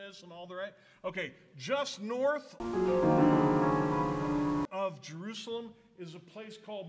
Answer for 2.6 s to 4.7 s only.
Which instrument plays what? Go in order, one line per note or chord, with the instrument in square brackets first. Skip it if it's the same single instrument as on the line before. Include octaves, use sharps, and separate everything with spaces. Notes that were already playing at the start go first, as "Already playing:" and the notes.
Already playing: [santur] A#3 D4 F4
[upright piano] F#3 [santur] G#4
[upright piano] F3
[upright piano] D#3 [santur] A#3
[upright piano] D3
[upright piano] C#3 [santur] A4
[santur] C#4
B4
D4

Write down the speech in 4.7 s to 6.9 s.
of Jerusalem is a place called